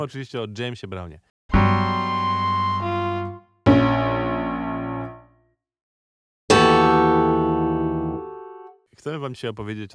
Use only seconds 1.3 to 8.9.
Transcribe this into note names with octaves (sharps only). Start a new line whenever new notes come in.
G2 F#3 G3 B3 C6
F4
A#1 C#4
D#2 E3 B3 F#4 G4 A4